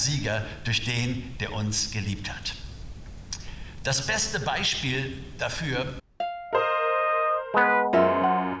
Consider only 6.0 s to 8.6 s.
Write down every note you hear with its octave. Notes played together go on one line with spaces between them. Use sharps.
F5
A#4 C5 D#5
G#3 B3 B4
F#2 F4 A#4 C5 E5
F#5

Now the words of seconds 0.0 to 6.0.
Sieger durch den, der uns geliebt hat. Das beste Beispiel dafür